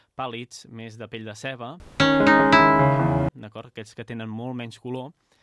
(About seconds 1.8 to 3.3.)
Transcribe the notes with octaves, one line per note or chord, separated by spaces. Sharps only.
D#3 C#4
G#3
D#4
G#3
E4
D#3
C#3
E2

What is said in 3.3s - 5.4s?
Aquests que tenen molt menys color,